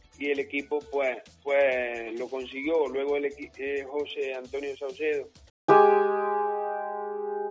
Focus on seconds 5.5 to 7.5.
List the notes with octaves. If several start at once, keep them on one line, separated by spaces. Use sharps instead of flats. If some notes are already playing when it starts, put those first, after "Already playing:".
G#3 G4 G#5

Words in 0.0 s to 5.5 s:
y el equipo pues, pues lo consiguió. Luego el eh, José Antonio Saucedo